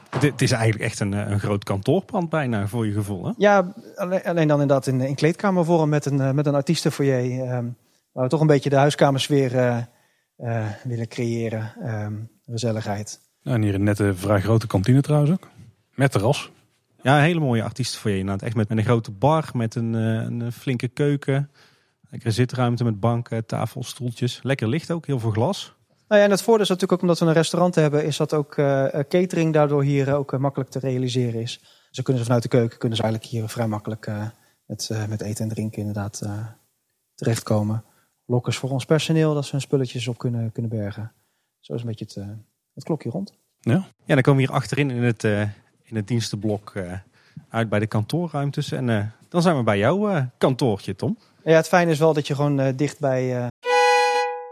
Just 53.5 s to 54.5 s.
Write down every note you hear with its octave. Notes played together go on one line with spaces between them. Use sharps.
B4 G#5